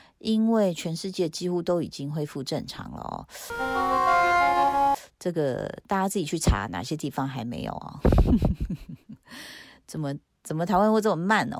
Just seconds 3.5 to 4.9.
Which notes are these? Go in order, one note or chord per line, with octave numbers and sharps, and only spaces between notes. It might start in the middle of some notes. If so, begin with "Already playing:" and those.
Already playing: A#4
C4
F#4
C5
F5
F4
C#4
C#4
C#4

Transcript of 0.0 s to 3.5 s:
因为全世界几乎都已经恢复正常了哦，